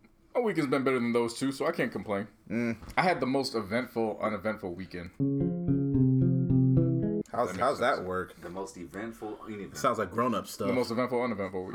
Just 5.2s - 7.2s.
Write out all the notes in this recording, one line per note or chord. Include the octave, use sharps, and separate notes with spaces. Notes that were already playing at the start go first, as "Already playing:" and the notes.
Already playing: C#3
F3
C#3
C3
F3
C3
E3
G#3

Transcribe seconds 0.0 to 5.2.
my weekend's been better than those two, so I can't complain. I had the most eventful, uneventful weekend.